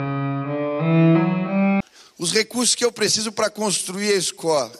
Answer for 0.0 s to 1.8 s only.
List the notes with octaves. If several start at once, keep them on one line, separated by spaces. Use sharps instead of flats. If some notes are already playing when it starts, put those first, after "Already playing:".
Already playing: C#3
D3
E3
F#3
G3